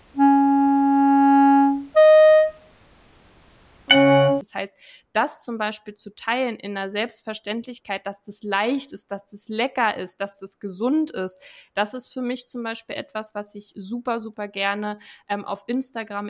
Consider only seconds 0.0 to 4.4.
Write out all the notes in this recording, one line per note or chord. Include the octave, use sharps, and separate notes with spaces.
C#4
D#5
C#3 C#4 F#5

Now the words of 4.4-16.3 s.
Das heißt, das zum Beispiel zu teilen in einer Selbstverständlichkeit, dass das leicht ist, dass das lecker ist, dass das gesund ist, das ist für mich zum Beispiel etwas, was ich super, super gerne ähm, auf Instagram